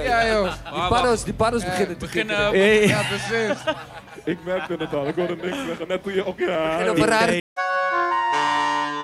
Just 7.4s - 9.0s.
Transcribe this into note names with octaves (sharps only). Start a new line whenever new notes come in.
C#5 F#5
F4
A#5
D3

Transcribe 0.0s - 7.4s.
Ja, joh. Die paddo's, die paddo's Ja, beginnen te beginnen- hey. Ja, precies. Ik merkte het al, ik wilde niks zeggen. Net toen je ook ja, En over rare Nee.